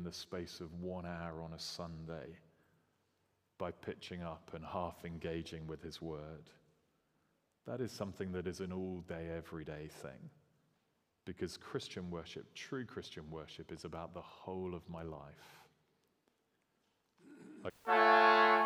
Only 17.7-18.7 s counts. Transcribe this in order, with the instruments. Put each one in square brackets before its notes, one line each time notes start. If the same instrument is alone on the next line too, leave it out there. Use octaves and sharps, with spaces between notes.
[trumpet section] A3 F4 A4 C#5 F#5 G#5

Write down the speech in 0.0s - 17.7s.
the space of one hour on a Sunday by pitching up and half engaging with His Word. That is something that is an all day, everyday thing. Because Christian worship, true Christian worship, is about the whole of my life. I